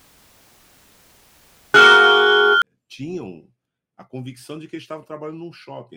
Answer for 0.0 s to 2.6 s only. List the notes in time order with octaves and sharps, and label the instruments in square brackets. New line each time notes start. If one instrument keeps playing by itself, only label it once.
[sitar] A#3 F#4 G#4 [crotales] F6 F#6